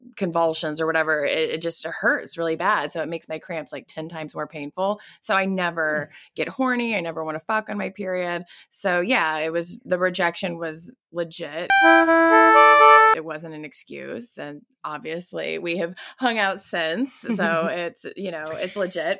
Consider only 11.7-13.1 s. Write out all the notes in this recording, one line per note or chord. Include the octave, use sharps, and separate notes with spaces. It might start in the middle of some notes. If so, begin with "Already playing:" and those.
Already playing: G5
E4
E4
A4
D5
A4